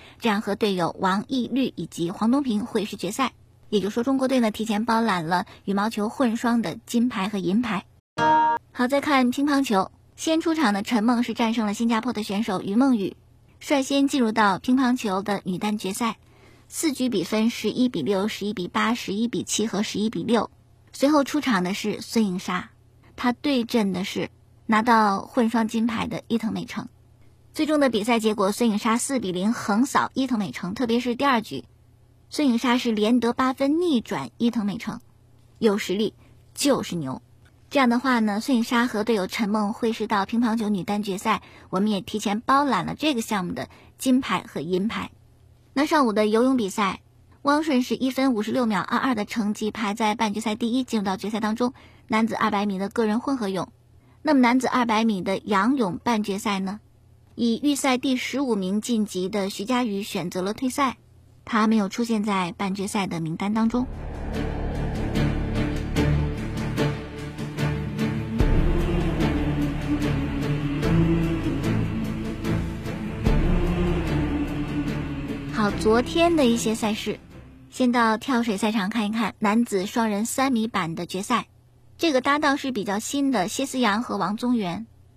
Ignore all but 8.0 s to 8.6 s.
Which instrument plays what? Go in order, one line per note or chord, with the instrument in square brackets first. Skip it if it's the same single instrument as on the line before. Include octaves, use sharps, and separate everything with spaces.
[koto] A#3 [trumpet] D#4